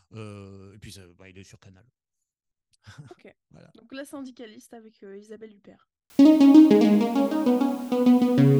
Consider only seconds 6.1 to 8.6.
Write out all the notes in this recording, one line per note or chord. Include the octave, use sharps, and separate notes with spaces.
C#4
D#4
C#4
D#4
G#3
A#3
G#3
A#3
C#4
D#4
B3
C#4
B3
B3
B3
C#3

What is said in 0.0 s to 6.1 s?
Euh, et puis, ça- bah, il est sur Canal. Donc la syndicaliste avec euh, Isabelle Huppert.